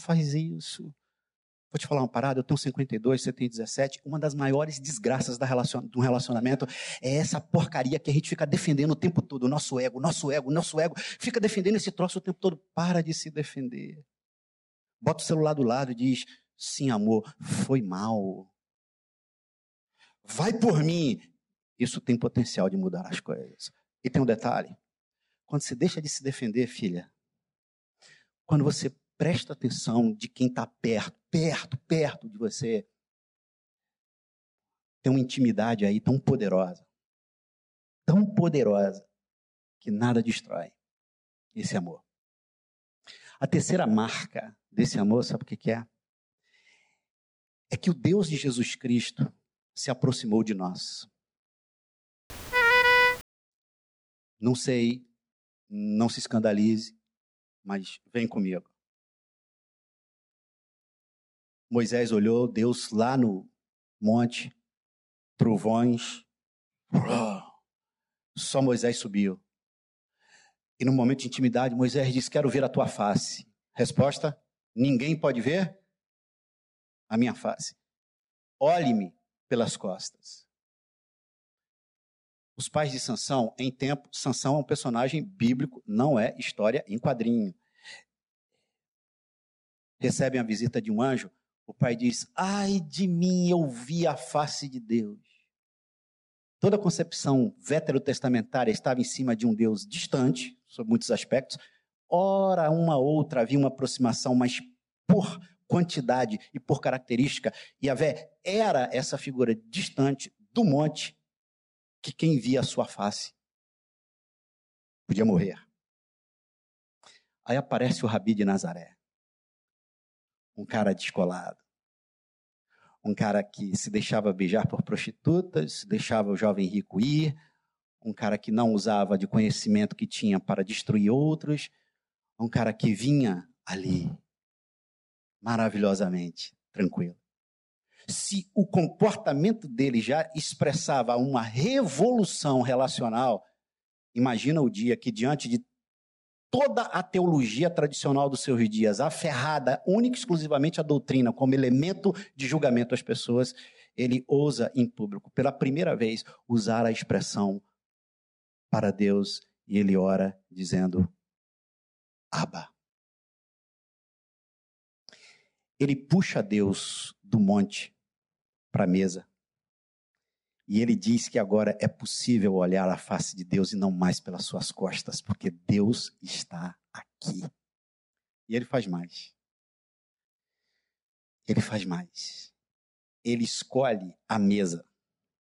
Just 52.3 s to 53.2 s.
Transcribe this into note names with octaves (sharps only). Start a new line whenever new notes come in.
B4
A#4
B4
B4